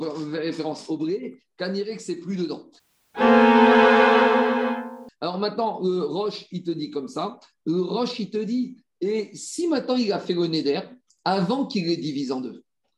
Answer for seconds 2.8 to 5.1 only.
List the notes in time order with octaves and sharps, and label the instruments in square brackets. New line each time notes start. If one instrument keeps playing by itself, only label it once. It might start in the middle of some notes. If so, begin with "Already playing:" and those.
[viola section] A#3 B3 A4 B4 C5 G#5